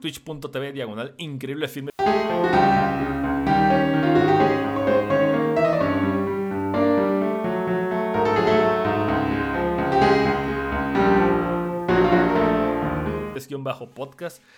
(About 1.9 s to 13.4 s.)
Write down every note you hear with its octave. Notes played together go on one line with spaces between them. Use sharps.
G4
G#3 A3 G#4
F3
F#4
C#2 G3 G4
C#2
C#3
C#2
D#3 G3 G4
C#4
D#3
F4
G#2 F#4
G4
G#3 C#4 G#4
G#2
C#5
G#3 C4 C5
D#3 C#4 C#5
A#3
E3 E5
D#5
D5
G2 C#4 C#5
G3
G3
G2
A#3 D4 D5
G3
A3
F#3
F#3
A3
G#2 A#4
A4
F#3 G#4
A3 A4
A3
G#2
C#2
G#3
F3
C#2
G4
C#2 G#3 G#4
C#2
G#3
C#2
A#1 G3 G4
F3
F3
F3
A#1 F#3 F#4
F4
A#1 F#3 F#4
A#4
A#1 A3 A4
F3
D#2
G#3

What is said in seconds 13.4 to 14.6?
bajo podcast.